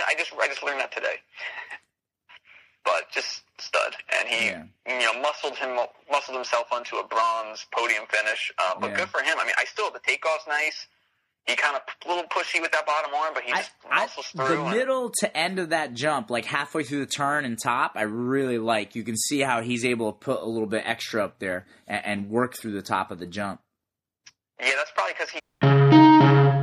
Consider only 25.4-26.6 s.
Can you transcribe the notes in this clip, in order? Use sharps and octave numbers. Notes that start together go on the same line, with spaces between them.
C#3
D#4
C#3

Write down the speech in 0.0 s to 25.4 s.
I just I just learned that today. But just stud, and he Yeah. you know muscled him muscled himself onto a bronze podium finish. Uh, but Yeah. good for him. I mean, I still the takeoff's nice. He kind of a little pushy with that bottom arm, but he I, just I, muscles through. the middle to end of that jump, like halfway through the turn and top, I really like. You can see how he's able to put a little bit extra up there and, and work through the top of the jump. yeah, that's probably because he.